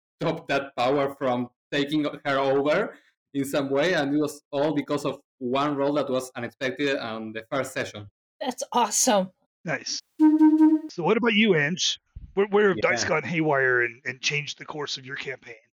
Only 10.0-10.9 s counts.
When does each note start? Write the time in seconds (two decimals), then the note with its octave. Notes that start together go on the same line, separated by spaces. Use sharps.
10.19 D#4
10.39 D#4
10.58 D#4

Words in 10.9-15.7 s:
So what about you, Ange? Where, where have dice gone haywire and, and changed the course of your campaign?